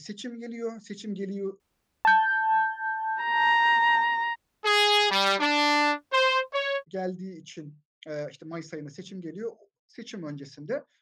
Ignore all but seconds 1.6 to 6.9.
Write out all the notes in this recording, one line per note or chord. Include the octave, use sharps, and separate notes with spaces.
A5 G6
A#5
G#4
G3
D4
C5
C#5